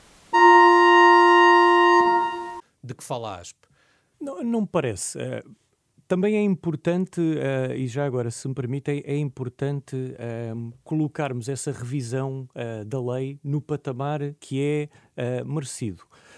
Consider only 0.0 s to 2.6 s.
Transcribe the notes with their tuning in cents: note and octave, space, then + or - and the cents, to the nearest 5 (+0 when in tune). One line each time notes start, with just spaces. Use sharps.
F4 +0 A#5 +0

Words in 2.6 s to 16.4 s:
de que fala a ASP? Não, não me parece. Eh, também é importante, uh, e já agora, se me permitem, é importante uh, colocarmos essa revisão uh, da lei no patamar que é merecido.